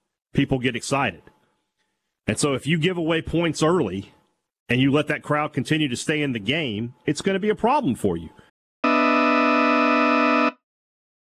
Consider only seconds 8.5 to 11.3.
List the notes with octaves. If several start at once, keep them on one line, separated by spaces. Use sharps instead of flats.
B3 D4 D#5 E5